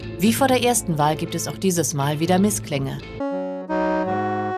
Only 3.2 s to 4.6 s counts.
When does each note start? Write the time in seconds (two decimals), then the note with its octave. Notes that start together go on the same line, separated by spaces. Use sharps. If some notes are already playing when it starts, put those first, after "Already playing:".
Already playing: C#4
3.32 F#3
3.69 F#3 D#4
4.06 G#2 F#4